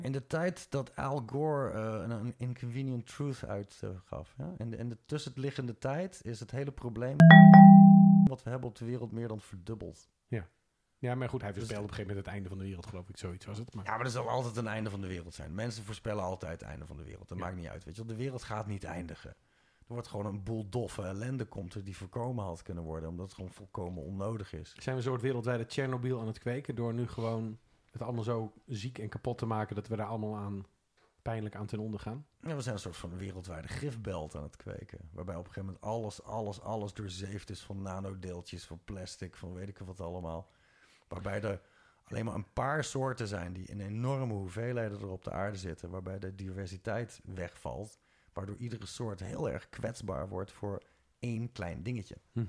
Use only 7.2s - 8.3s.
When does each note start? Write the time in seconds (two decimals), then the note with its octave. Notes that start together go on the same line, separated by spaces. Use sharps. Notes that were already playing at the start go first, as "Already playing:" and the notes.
Already playing: E3
7.31 G3
7.54 G3